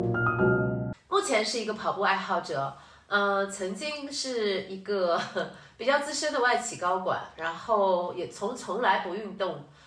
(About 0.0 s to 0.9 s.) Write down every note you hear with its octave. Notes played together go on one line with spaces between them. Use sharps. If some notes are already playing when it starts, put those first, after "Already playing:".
Already playing: B1 A#2 F#3
F6
D#6
C#2 B2 F#3 F6